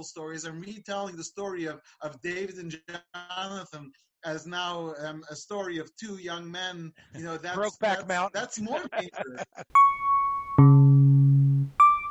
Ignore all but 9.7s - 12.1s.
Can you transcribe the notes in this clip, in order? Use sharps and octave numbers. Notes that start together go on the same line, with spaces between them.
C#6
C#3
D6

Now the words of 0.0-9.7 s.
stories and retelling the story of of david and jonathan as now um, a story of two young men you know that's Brokeback that's, Mountain. that's more dangerous.